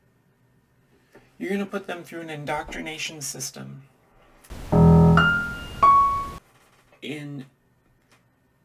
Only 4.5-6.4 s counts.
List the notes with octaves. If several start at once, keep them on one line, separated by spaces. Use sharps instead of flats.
E1
F6
C#6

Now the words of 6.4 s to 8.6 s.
in